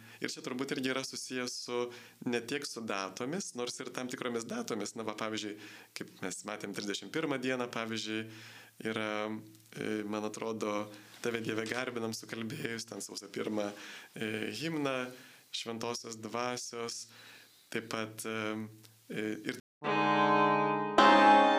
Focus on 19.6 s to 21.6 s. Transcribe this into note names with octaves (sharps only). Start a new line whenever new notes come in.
D3 G#3 D#4
G#3 C4 C#4 D#4 A5